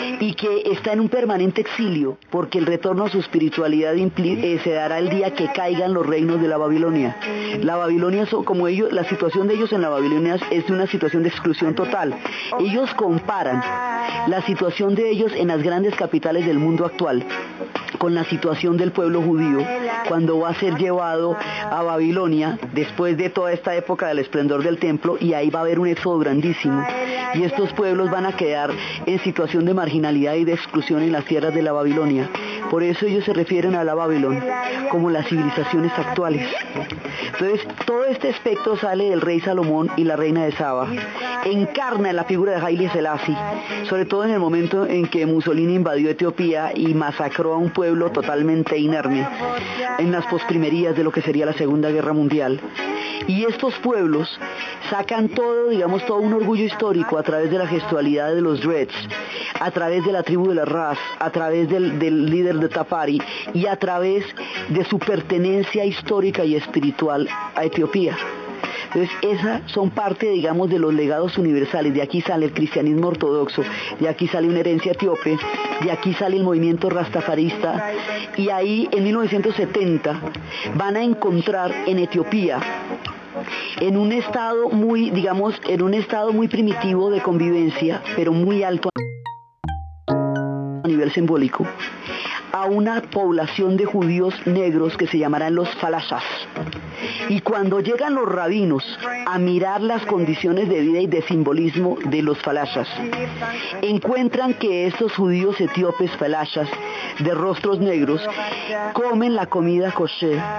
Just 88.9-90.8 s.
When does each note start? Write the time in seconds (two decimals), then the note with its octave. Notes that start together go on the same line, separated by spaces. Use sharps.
88.96 B2 A#4 C7
89.26 A#5
89.64 D#2 G5
90.08 C#3 F4 G#4 A4 D#5
90.36 F#6